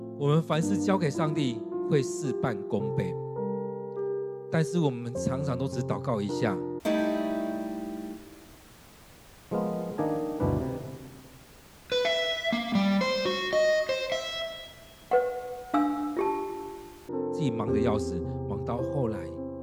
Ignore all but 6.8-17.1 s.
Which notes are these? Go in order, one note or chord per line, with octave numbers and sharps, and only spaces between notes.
G3 A3 D#4 E4
F3 G#3 A#3 B3 F4
D#3 A#3 D4 D#4 G#5 A#5
G1 D2 B2 E3 D4 B4
C3
B4
E5
A#3
G3
C5
F#4
D#5
C5
E5
B4 F#5
D4 F5 G#5 E6
F4 G4 A5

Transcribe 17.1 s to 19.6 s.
自己忙得要死，忙到后来